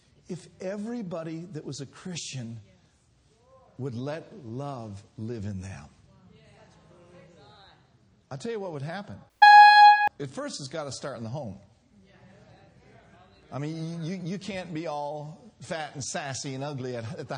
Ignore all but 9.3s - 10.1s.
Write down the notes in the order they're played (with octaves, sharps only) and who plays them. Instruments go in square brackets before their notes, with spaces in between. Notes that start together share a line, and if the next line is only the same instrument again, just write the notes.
[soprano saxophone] G#5